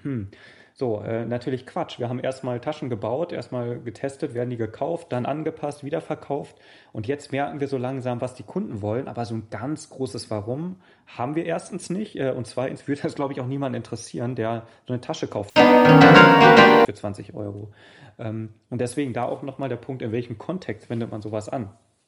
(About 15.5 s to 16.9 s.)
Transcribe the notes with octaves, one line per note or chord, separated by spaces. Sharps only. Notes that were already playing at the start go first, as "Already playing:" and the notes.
B3 D4 D#4
D#3 C#4
D3 F3 F#4 B4 B5
A#4 C5 C#5 F5 F#5 A#5
A#3 F#4 G4 B4
A#3 D4 F4 G5 B5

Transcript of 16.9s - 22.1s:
für 20 Euro. Ähm, und deswegen da auch nochmal der Punkt, in welchem Kontext wendet man sowas an?